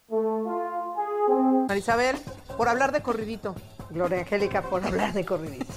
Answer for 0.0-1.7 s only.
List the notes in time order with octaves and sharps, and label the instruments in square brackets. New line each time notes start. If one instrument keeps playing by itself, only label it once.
[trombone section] A3
F4
G#4
C4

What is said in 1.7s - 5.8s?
Marisabel, por hablar de corridito. Gloria Angélica, por hablar de corridito.